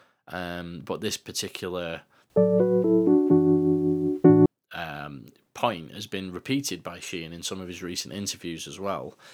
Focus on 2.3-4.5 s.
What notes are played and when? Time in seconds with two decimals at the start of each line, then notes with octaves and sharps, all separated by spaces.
2.36 A2 F#3 A4 D5
2.60 F#4 B4
2.84 E4 A4
3.07 D4 F#4
3.30 F#2 E3 D4 F#4
4.24 A2 E3 D4 F#4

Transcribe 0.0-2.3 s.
um, but this particular